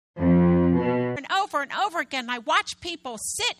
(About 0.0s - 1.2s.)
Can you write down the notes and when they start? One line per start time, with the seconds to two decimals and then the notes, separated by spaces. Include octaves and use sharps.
0.17 F2
0.77 B2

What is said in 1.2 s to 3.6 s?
and over and over again. I watch people sit